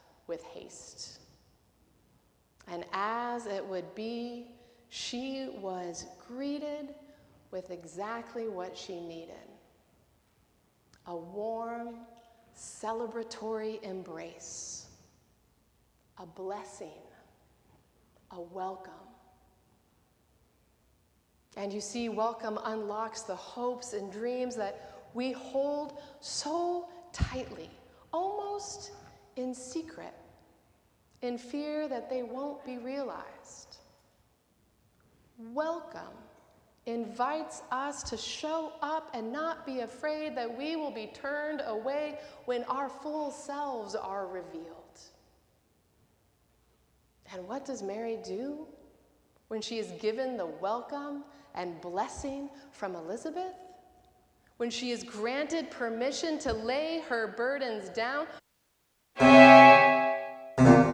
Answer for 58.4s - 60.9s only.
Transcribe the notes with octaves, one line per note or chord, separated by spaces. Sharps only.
C3 G4 C#5 E5 G#5
C3
A#2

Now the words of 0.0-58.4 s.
with haste. And as it would be, she was greeted with exactly what she needed a warm, celebratory embrace, a blessing, a welcome. And you see, welcome unlocks the hopes and dreams that we hold so tightly, almost in secret, in fear that they won't be realized. Welcome invites us to show up and not be afraid that we will be turned away when our full selves are revealed. And what does Mary do when she is given the welcome and blessing from Elizabeth, when she is granted permission to lay her burdens down,